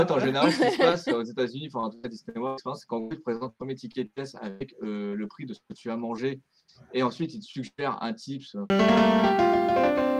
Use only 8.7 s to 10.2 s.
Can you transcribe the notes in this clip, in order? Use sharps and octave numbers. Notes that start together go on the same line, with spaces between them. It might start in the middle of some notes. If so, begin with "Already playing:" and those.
Already playing: G3
A3
A#3
A3
G4
F4
F4
F4
C4
D4
C4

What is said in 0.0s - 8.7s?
En fait, en général, ce qui se passe aux États-Unis, enfin en tout cas Disney c'est qu'en gros, ils te présentent le premier ticket de pièce avec euh, le prix de ce que tu as mangé. Et ensuite, ils te suggèrent un tips